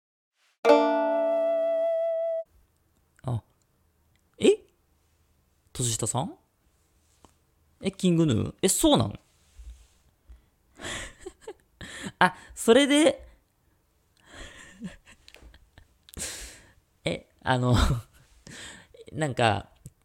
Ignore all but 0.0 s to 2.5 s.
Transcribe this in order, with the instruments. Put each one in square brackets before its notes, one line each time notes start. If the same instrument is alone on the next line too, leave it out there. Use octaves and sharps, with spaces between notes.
[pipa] A#3 D4 [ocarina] E5